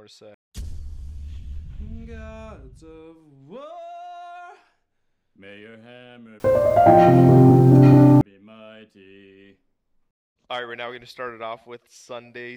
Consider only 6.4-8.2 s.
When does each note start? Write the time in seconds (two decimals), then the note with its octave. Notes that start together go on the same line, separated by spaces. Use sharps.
6.44 C5
6.55 D5
6.65 D#5
6.76 F5
6.86 F3 D#5 G5
7.07 C3
7.29 C3
7.49 C3
7.71 D4
7.92 D4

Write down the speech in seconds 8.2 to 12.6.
be mighty. All right, we're now going to start it off with Sunday